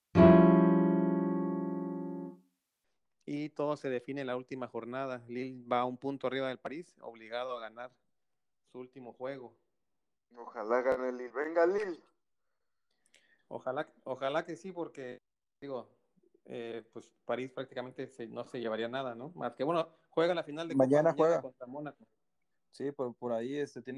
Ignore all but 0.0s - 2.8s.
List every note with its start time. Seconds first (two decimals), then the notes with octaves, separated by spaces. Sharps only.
0.15 F3 G3 C#4 E4 G#4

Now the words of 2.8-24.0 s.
y todo se define en la última jornada. Lille va a un punto arriba del París, obligado a ganar su último juego. Ojalá gane Lille. Venga, Lille. Ojalá, ojalá que sí, porque digo, eh, pues París prácticamente no se llevaría nada, ¿no? Más que bueno, juega la final de mañana juega contra Mónaco. Sí, por, por ahí este